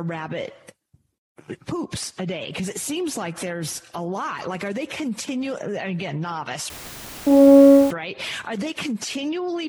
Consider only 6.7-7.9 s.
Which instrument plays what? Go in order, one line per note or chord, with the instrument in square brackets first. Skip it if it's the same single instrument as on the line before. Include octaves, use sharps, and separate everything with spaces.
[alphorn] C#4